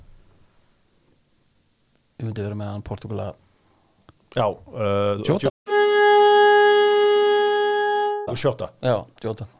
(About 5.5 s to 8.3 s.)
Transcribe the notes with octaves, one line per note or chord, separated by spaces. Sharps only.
G#4 G#5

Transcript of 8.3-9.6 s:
Jota. Jota. Já, Jota.